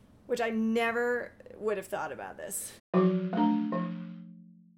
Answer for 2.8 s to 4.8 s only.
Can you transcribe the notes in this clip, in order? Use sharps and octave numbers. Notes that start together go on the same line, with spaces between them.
F3 F#3 F#4
A3 D4
F3